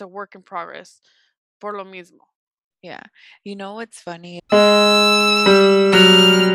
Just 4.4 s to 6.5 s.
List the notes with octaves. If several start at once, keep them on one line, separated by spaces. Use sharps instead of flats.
G#3 E6
G3
F#3 F6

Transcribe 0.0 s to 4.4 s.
a work in progress. Por lo mismo. Yeah. You know what's funny